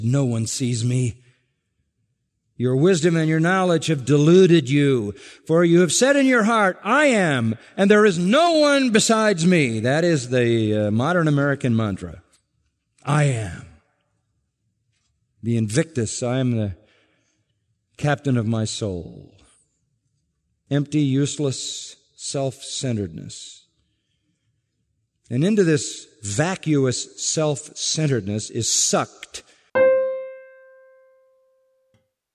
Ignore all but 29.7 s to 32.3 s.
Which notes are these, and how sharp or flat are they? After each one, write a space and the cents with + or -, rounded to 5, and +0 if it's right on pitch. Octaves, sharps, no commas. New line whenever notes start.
C5 +5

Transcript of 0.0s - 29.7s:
no one sees me. Your wisdom and your knowledge have deluded you, for you have said in your heart, I am, and there is no one besides me. That is the uh, modern American mantra. I am. The Invictus, I am the captain of my soul. Empty, useless self-centeredness. And into this vacuous self-centeredness is sucked